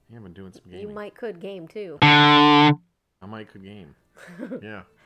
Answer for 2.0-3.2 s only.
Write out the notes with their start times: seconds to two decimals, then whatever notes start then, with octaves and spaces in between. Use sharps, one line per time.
2.02 D3